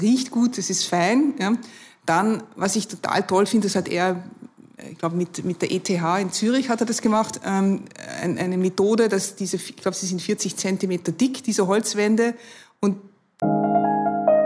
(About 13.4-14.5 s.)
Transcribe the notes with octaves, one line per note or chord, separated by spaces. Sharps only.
D#3 G#3 C#4 F5
F5
F5
G#5
F5
D#5